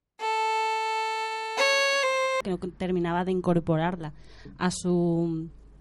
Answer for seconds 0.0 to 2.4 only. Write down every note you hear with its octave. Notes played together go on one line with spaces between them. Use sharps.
A4
C#5
C5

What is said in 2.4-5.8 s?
Que no terminaba de incorporarla a su